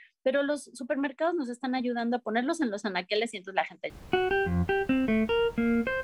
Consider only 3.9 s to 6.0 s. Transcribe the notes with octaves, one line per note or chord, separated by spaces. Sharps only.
F#4
G4
F2
G4
C4
A3
A#4
A#3
C5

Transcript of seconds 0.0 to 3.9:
pero los supermercados nos están ayudando a ponerlos en los anaqueles y entonces la gente